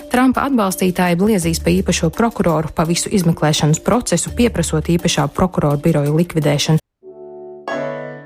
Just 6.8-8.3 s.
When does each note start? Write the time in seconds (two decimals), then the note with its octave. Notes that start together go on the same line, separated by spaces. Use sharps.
7.03 D2 A3 F#4
7.68 D3 B3 D4 E4 C#5 D#5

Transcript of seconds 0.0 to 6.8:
Trumpa atbalstītāji bliezīs pa īpašo prokuroru pa visu izmeklēšanas procesu, pieprasot īpašā prokurora biroja likvidēšanu